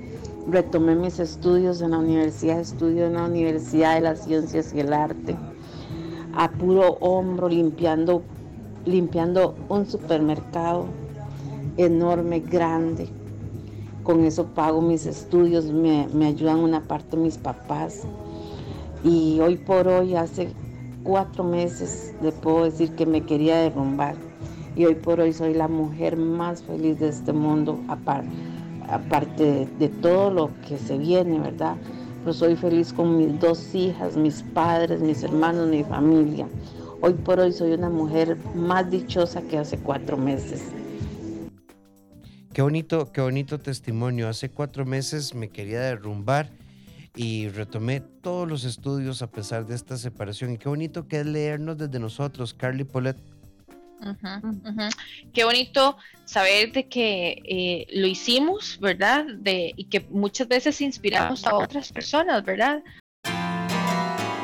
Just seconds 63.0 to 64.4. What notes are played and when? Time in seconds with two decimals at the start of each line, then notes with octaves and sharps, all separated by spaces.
63.24 F2 A2 F4 G5 A5
63.69 F3 G3 G#3 A#3 B3
63.87 F#4 E5 F5
64.18 A2 G3 C#4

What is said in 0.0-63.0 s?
retomé mis estudios en la universidad, estudio en la Universidad de las Ciencias y el Arte a puro hombro limpiando, limpiando un supermercado enorme, grande. Con eso pago mis estudios, me, me ayudan una parte mis papás. Y hoy por hoy, hace cuatro meses, le puedo decir que me quería derrumbar. Y hoy por hoy soy la mujer más feliz de este mundo, aparte de, de todo lo que se viene, ¿verdad? pero soy feliz con mis dos hijas, mis padres, mis hermanos, mi familia. Hoy por hoy soy una mujer más dichosa que hace cuatro meses. Qué bonito, qué bonito testimonio. Hace cuatro meses me quería derrumbar y retomé todos los estudios a pesar de esta separación. Y qué bonito que es leernos desde nosotros, Carly Polet. Qué bonito saber de que eh, lo hicimos, ¿verdad? De, y que muchas veces inspiramos a otras personas, ¿verdad?